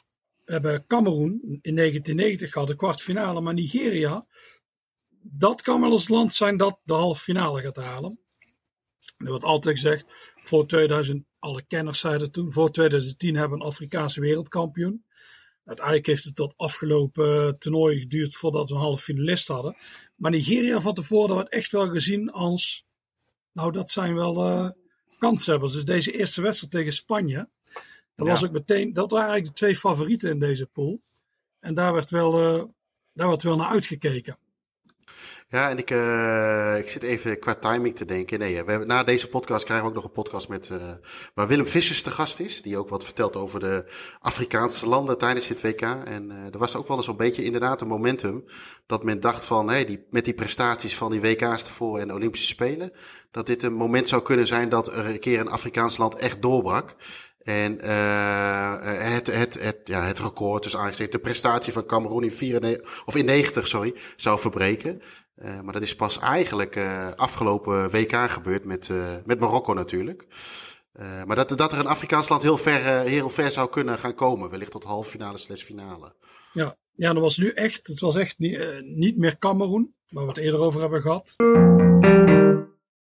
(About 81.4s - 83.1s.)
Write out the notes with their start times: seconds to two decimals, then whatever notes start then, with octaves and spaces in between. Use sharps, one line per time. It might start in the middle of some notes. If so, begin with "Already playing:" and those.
Already playing: A#3
81.55 F2
81.79 F2
82.03 F2 G3
82.27 D#3 G3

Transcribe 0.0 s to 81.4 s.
we hebben Cameroen in 1990 gehad, de kwartfinale. Maar Nigeria, dat kan wel eens land zijn dat de halve finale gaat halen. Er wordt altijd gezegd, voor 2000, alle kenners zeiden toen, voor 2010 hebben we een Afrikaanse wereldkampioen. Uiteindelijk heeft het tot afgelopen toernooi geduurd voordat we een halve finalist hadden. Maar Nigeria van tevoren werd echt wel gezien als, nou dat zijn wel uh, kanshebbers. Dus deze eerste wedstrijd tegen Spanje, dat, ja. was ook meteen, dat waren eigenlijk de twee favorieten in deze pool. En daar werd wel, uh, daar werd wel naar uitgekeken. Ja, en ik, uh, ik zit even qua timing te denken. Nee, we hebben, na deze podcast krijgen we ook nog een podcast met, uh, waar Willem Vissers te gast is. Die ook wat vertelt over de Afrikaanse landen tijdens dit WK. En uh, er was ook wel eens een beetje inderdaad een momentum dat men dacht van, hey, die, met die prestaties van die WK's ervoor en Olympische Spelen, dat dit een moment zou kunnen zijn dat er een keer een Afrikaans land echt doorbrak. En uh, het, het, het, ja, het record, dus eigenlijk de prestatie van Cameroen in, 94, of in 90 sorry, zou verbreken. Uh, maar dat is pas eigenlijk uh, afgelopen WK gebeurd met, met Marokko natuurlijk. maar dat, dat er een Afrikaans land heel ver, heel ver zou kunnen gaan komen. Wellicht tot halve finale slash finale. Ja, ja, dat was nu echt, het was echt niet, niet meer Cameroen. Waar we het eerder over hebben gehad.